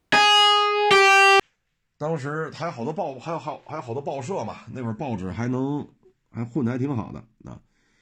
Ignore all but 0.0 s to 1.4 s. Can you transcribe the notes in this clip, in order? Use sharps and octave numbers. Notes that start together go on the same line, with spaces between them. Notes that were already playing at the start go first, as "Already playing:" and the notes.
G#4
G4